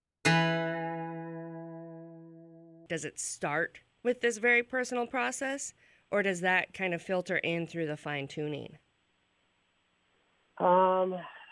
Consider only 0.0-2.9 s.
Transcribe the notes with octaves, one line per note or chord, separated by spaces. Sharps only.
E3 B4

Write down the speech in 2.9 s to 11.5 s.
Does it start with this very personal process, or does that kind of filter in through the fine tuning? Um,